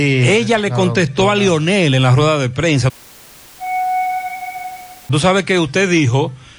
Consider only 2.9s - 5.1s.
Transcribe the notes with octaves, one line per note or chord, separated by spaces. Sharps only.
F#5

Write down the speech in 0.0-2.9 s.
Ella le contestó a Lionel en la rueda de prensa.